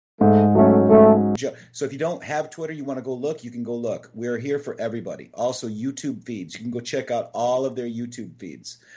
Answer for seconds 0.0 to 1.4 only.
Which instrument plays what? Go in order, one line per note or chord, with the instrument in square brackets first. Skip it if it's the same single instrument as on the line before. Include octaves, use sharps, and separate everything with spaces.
[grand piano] G#2 [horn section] A3
[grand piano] F#3 C#4 [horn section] A3
[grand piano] G#2 [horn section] A3